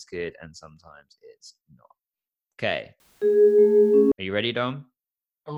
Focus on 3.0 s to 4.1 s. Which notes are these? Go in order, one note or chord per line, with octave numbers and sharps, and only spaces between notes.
A3 G#4
A3
C#4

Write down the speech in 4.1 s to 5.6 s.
are you ready, Dom? I'm